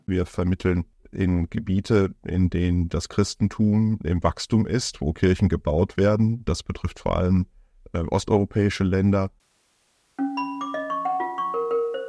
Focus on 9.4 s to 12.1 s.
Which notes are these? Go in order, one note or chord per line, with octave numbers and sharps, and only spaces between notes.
C#4
B5
D6
D#5
C#6
F#5
F4
C#6
A#4
A#4
C5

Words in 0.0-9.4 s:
Wir vermitteln in Gebiete, in denen das Christentum im Wachstum ist, wo Kirchen gebaut werden. Das betrifft vor allem äh, osteuropäische Länder.